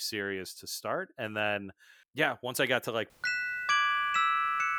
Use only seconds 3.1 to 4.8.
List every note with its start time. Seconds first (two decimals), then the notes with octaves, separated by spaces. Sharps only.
3.24 F#6 B6 E7
3.69 D6 G#6 D7 F#7
4.14 E6 B6 E7
4.60 F#6 C#7 E7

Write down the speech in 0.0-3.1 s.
serious to start, and then yeah, once I got to like